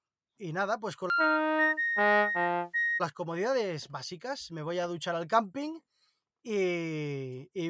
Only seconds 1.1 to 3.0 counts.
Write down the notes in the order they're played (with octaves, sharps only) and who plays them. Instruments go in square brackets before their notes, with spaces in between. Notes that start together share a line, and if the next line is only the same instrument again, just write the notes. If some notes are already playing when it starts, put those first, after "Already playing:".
Already playing: [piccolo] F6
[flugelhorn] D#4
[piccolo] A#6
A#6
[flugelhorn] G#3
F3
[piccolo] A#6